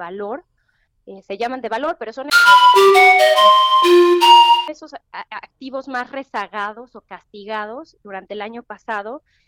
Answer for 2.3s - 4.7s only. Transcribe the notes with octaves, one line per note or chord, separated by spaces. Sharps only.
F6
B5
G4
F#5
D#5
C6
F4
A#5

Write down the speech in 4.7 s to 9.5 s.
esos activos más rezagados o castigados durante el año pasado,